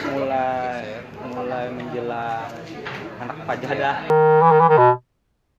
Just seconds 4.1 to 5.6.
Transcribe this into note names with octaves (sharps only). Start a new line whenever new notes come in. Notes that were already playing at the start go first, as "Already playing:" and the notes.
Already playing: D#3
E3
D#3
E3
D#3
B2